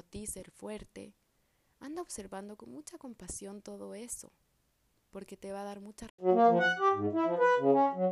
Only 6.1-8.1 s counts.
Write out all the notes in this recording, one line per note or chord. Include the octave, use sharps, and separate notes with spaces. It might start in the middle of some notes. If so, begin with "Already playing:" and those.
F#3
A#3
F3
F#5
G4
G#2
E4
F3
B4
C#3
C#4
F#3